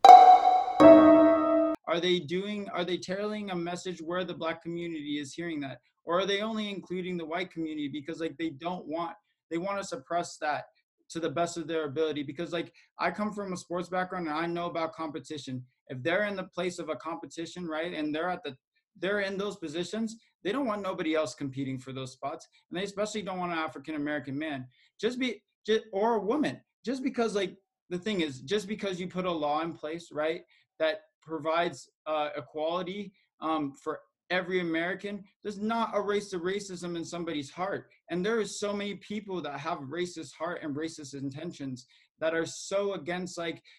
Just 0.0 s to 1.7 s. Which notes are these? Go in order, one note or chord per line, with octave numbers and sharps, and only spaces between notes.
F#5 G5
D#4 C#5 E5